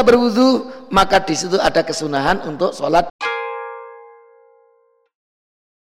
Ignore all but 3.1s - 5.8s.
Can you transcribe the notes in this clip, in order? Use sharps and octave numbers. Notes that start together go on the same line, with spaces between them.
A#4 C5 G#5 D6